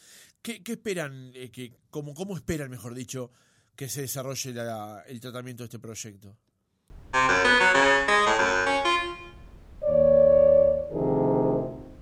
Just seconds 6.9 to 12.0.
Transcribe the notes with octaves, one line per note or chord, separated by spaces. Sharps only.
C3
F#2
B3
F#3
C#3
G#3
A2
F#2
C#4
F4
D#2 C#5 D5
D2 C3 D#3 F3 G#4 A#4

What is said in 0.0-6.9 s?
¿Qué, esperan, eh, que, cómo, cómo esperan, mejor dicho, que se desarrolle el tratamiento de este proyecto?